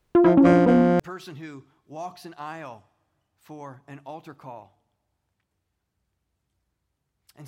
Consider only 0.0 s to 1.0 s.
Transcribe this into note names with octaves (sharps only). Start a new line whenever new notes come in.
F4
F3 E4
C#4
F3 D4
F3 B3